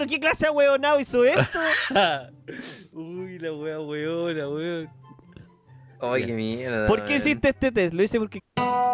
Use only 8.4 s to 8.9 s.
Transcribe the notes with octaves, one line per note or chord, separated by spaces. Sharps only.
B3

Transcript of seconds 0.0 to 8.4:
¿qué clase de weonado hizo esto? Uy, la wea weona, weón. Oye, mierda. ¿Por qué hiciste este test? Lo hice porque